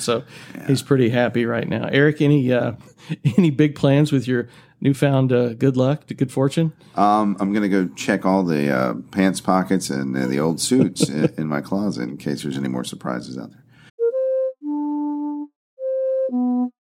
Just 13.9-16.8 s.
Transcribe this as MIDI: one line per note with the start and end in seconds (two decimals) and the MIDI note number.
13.99 14.08 70
14.12 14.47 72
14.63 15.42 62
15.79 16.29 72
16.31 16.64 59